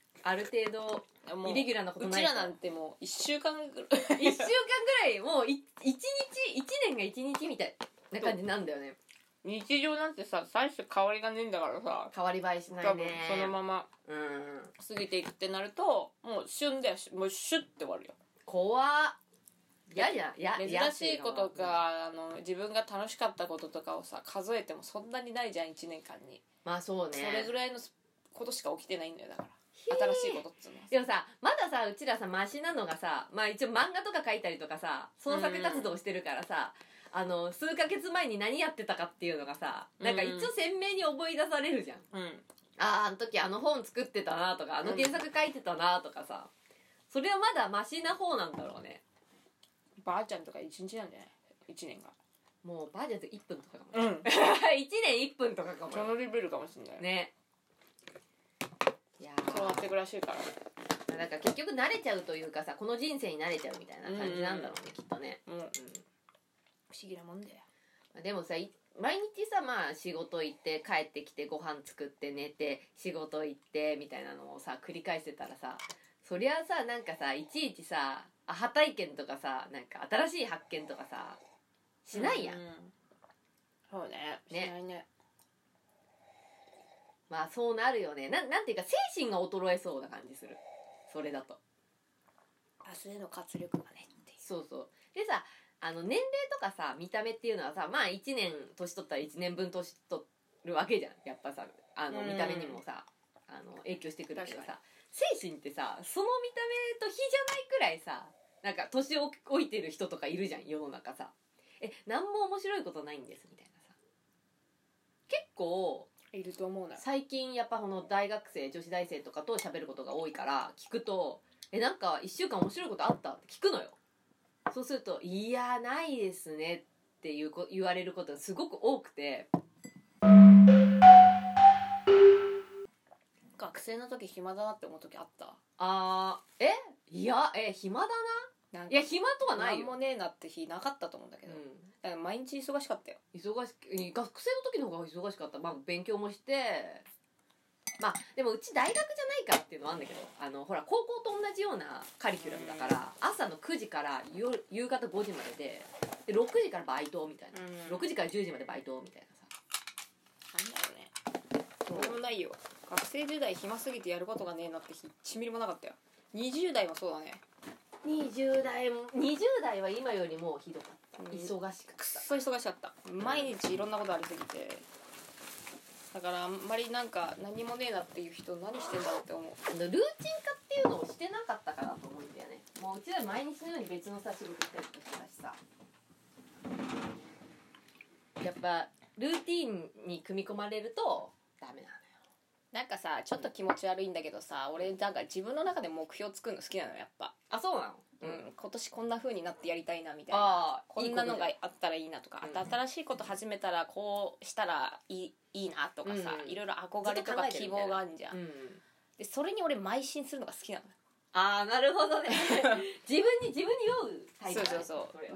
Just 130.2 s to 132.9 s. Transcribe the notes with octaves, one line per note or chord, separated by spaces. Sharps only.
G3
C5
F#5
G5
G4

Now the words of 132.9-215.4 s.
学生の時暇だなって思う時あった。あーえ？いやえ暇だな？んないや暇とはないなんもよ、ねえなって日なかったと思うんだけど、うん、だから毎日忙しかったよ。忙しく学生の時の方が忙しかった。まあ勉強もして まあでもうち大学じゃないからっていうのはあるんだけどあのほら高校と同じようなカリキュラムだから朝の9時から夜夕方5時までで で6時からバイトみたいな、うん。6時から10時までバイトみたいなさ。なんだろうね。どう。もないよ。学生時代暇すぎてやることがねえなって日1ミリもなかったよ。20代もそうだね。20代も20代は今よりもひどかった。うん。忙しかっくっそ忙しかった。毎日いろんなことありすぎてだからあんまりなんか何もねえなっていう人何してんだろうって思う。のルーチン化っていうのをしてなかったからと思うんだよね。もううちら毎日のように別のさ仕事行ったりとかしてたしさ。やっぱルーティンに組み込まれるとダメなのよ。なんかさちょっと気持ち悪いんだけどさ俺なんか自分の中で目標作るの好きなのやっぱ。あそうなの？うん、今年こんな風になってやりたいなみたいな。ああこんなのがあったらいいなとかと新しいこと始めたらこうしたらいいいいなとかさ、うん。いろいろ憧れとか希望があるじゃん、うん。でそれに俺邁進するのが好きなのああなるほどね。自分に自分に酔うタイプそうそうそう。